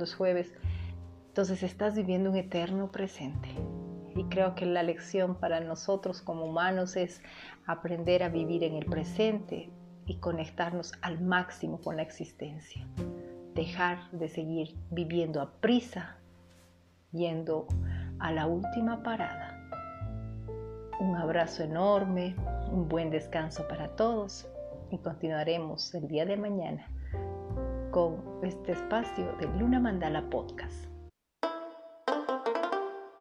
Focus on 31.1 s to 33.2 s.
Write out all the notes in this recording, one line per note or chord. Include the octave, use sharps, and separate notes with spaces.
E4
C4
D4
C4
A#3
E4
F4
G4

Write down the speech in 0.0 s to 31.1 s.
es jueves, entonces estás viviendo un eterno presente. Creo que la lección para nosotros como humanos es aprender a vivir en el presente y conectarnos al máximo con la existencia. Dejar de seguir viviendo a prisa, yendo a la última parada. Un abrazo enorme, un buen descanso para todos y continuaremos el día de mañana con este espacio de Luna Mandala Podcast,